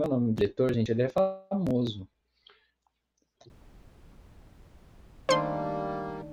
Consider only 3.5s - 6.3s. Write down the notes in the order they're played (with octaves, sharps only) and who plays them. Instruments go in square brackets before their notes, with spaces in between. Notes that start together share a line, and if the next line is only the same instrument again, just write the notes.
[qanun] D#3 A3 D4 [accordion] G3 A#3 [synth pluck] C5 C6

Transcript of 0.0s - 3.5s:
é o nome do diretor, gente? Ele é famoso. O